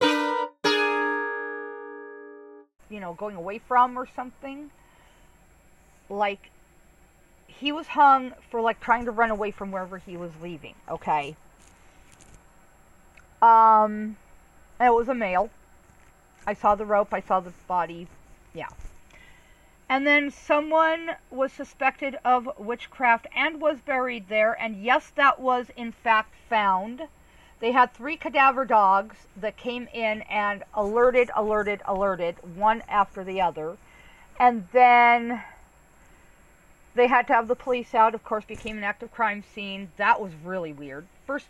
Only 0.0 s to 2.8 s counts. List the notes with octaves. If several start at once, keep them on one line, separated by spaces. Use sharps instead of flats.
D4 A#4 B4
D4 G#4 A#4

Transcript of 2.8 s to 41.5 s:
you know, going away from, or something like he was hung for like trying to run away from wherever he was leaving, okay? Um it was a male. I saw the rope, I saw the body. Yeah. And then someone was suspected of witchcraft and was buried there, and yes, that was in fact found. They had three cadaver dogs that came in and alerted, alerted, alerted, one after the other. And then they had to have the police out. Of course, became an active crime scene. That was really weird. First